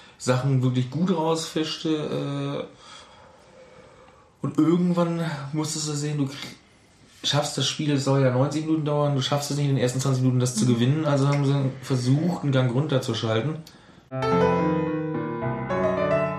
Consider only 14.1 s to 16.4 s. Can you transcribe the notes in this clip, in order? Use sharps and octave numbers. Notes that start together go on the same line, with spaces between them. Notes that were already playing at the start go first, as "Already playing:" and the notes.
Already playing: C3
A4
F2
B4
D#3
D#3
A#2
C2
F#2 C#5
D#5
D3 D5
E5